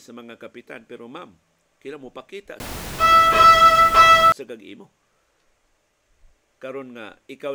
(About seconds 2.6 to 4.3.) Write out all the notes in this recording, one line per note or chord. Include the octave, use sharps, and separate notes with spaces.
E5
E5
E5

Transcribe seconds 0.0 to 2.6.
sa mga kapitan. Pero ma'am, kila mo pakita